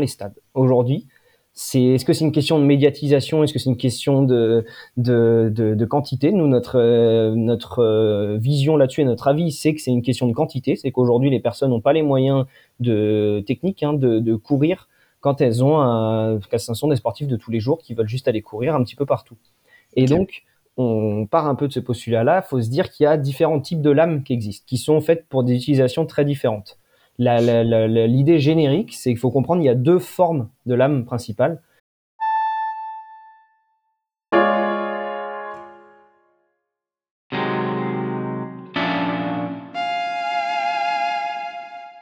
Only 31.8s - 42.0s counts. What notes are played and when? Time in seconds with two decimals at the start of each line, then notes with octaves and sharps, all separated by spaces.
32.21 A5
34.32 G#3 F4 G#4 C#5 D5
37.32 C3 D#3 F#3 G#3
38.76 A#2 F3 C#4 D4 E5 A5
39.76 F5 G#5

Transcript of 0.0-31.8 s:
les stades. Aujourd'hui c'est est-ce que c'est une question de médiatisation? Est-ce que c'est une question de de, de, de quantité? Nous notre euh, notre euh, vision là-dessus et notre avis c'est que c'est une question de quantité. C'est qu'aujourd'hui les personnes n'ont pas les moyens de technique hein, de, de courir quand elles ont un ce sont des sportifs de tous les jours qui veulent juste aller courir un petit peu partout. Et donc on part un peu de ce postulat là faut se dire qu'il y a différents types de lames qui existent qui sont faites pour des utilisations très différentes l'idée générique, c'est qu'il faut comprendre, il y a deux formes de lames principales.